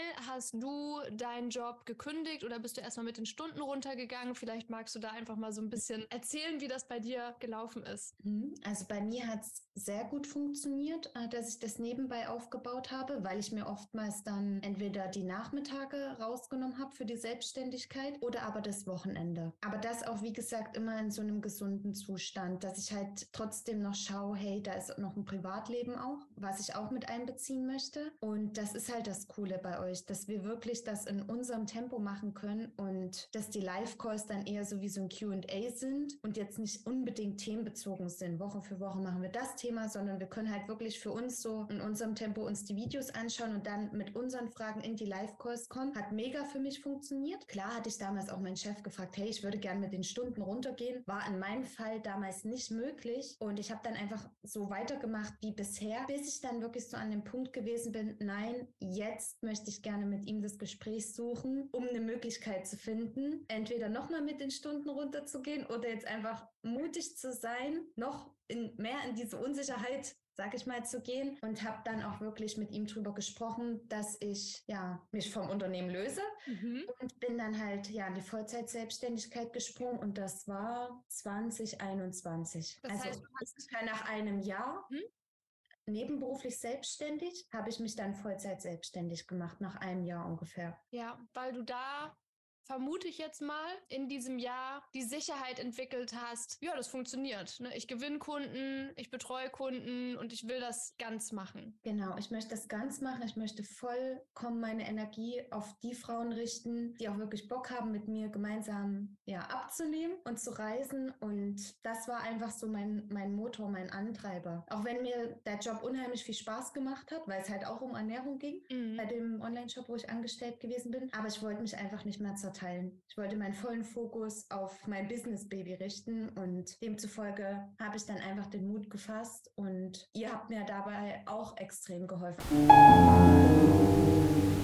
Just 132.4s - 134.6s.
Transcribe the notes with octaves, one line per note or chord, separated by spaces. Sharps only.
D3
D3 G#5
F2
F2
D3
D#3
G2
G2
D#3
D3
G2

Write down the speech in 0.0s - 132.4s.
hast du deinen Job gekündigt oder bist du erstmal mit den Stunden runtergegangen? Vielleicht magst du da einfach mal so ein bisschen erzählen, wie das bei dir gelaufen ist. Mhm. Also bei mir hat es sehr gut funktioniert, äh, dass ich das nebenbei aufgebaut habe, weil ich mir oftmals dann entweder die Nachmittage rausgenommen habe für die Selbstständigkeit oder aber das Wochenende. Aber das auch, wie gesagt, immer in so einem gesunden Zustand, dass ich halt trotzdem noch schaue, hey, da ist noch ein Privatleben auch, was ich auch mit einbeziehen möchte. Und das ist halt das Coole bei euch, dass wir wirklich das in unserem Tempo machen können und dass die Live-Calls dann eher so wie so ein QA sind und jetzt nicht unbedingt themenbezogen sind. Woche für Woche machen wir das Thema, sondern wir können halt wirklich für uns so in unserem Tempo uns die Videos anschauen und dann mit unseren Fragen in die Live-Calls kommen. Hat mega für mich funktioniert. Klar hatte ich damals auch meinen Chef gefragt, hey, ich würde gerne mit den Stunden runtergehen. War in meinem Fall damals nicht möglich und ich habe dann einfach so weitergemacht wie bisher, bis ich dann wirklich so an dem Punkt gewesen bin, nein, jetzt möchte ich gerne mit ihm das Gespräch suchen, um eine Möglichkeit zu finden, entweder nochmal mit den Stunden runterzugehen oder jetzt einfach mutig zu sein, noch in, mehr in diese Unsicherheit sag ich mal, zu gehen und habe dann auch wirklich mit ihm drüber gesprochen, dass ich ja mich vom Unternehmen löse mhm. und bin dann halt ja in die Vollzeitselbstständigkeit gesprungen und das war 2021. Das also heißt, hast nach einem Jahr mhm nebenberuflich selbstständig, habe ich mich dann Vollzeit selbstständig gemacht, nach einem Jahr ungefähr. Ja, weil du da vermute ich jetzt mal, in diesem Jahr die Sicherheit entwickelt hast, ja, das funktioniert. Ne? Ich gewinne Kunden, ich betreue Kunden und ich will das ganz machen. Genau, ich möchte das ganz machen. Ich möchte vollkommen meine Energie auf die Frauen richten, die auch wirklich Bock haben, mit mir gemeinsam ja, abzunehmen und zu reisen. Und das war einfach so mein, mein Motor, mein Antreiber. Auch wenn mir der Job unheimlich viel Spaß gemacht hat, weil es halt auch um Ernährung ging, mhm. bei dem Online-Shop, wo ich angestellt gewesen bin. Aber ich wollte mich einfach nicht mehr zur verteilen. Ich wollte meinen vollen Fokus auf mein Business-Baby richten und demzufolge habe ich dann einfach den Mut gefasst und ihr habt mir dabei auch extrem geholfen.